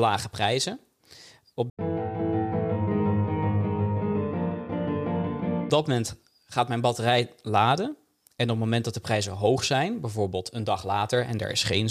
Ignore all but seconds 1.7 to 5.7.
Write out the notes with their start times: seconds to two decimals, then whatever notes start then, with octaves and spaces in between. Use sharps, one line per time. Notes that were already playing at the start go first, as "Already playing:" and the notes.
1.79 E3 A3
1.97 A2
2.15 E3 A3
2.33 A2
2.52 E3 A3
2.69 G#2
2.87 D#3 G#3
3.05 G#2
3.24 D#3 G#3
3.42 G#2
3.60 D#3 G#3
3.79 G#2
3.97 D#3 G#3
4.15 D3
4.33 F3 A#3 D4
4.51 D3
4.69 F3 A#3 D4
4.87 D3
5.06 F3 A#3 D4
5.24 D3
5.41 F3 A#3 D4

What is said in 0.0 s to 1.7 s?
lage prijzen. Op